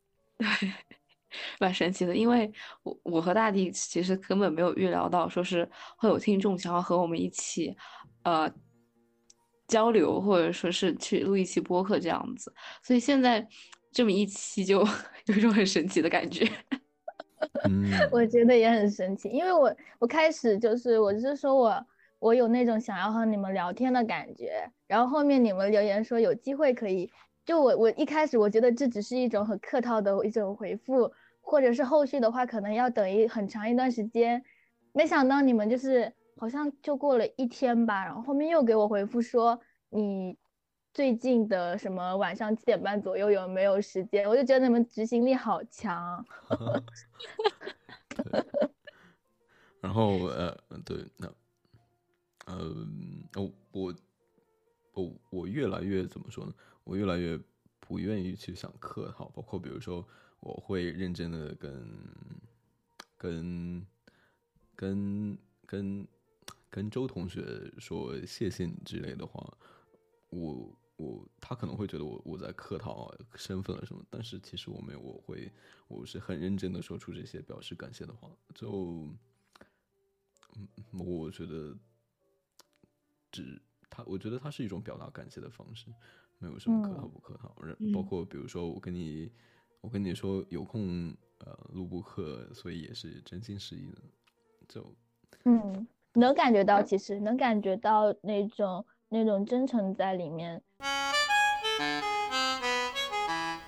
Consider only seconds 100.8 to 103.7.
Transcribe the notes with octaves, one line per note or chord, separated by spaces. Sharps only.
C#4
D5
G#5
A4
D3
G#4
C4
B3
C#5
G#4
E3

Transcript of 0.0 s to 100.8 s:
对蛮神奇的，因为我我和大地其实根本没有预料到，说是会有听众想要和我们一起，呃，交流或者说是去录一期播客这样子，所以现在这么一期就有一种很神奇的感觉。嗯， 我觉得也很神奇，因为我我开始就是我是说我我有那种想要和你们聊天的感觉，然后后面你们留言说有机会可以，就我我一开始我觉得这只是一种很客套的一种回复，或者是后续的话可能要等一很长一段时间，没想到你们就是好像就过了一天吧，然后后面又给我回复说你最近的什么晚上七点半左右有没有时间，我就觉得你们执行力好强。然后呃，对，那呃，我我我我越来越怎么说呢？我越来越不愿意去想客套，包括比如说，我会认真的跟跟跟跟跟周同学说谢谢你之类的话，我我他可能会觉得我我在客套身份了什么，但是其实我没有，我会我是很认真的说出这些表示感谢的话，就嗯，我觉得只他，我觉得他是一种表达感谢的方式，没有什么客套不客套，然包括比如说我跟你我跟你说有空呃录播课，所以也是真心实意的，就嗯，能感觉到，其实能感觉到那种那种真诚在里面，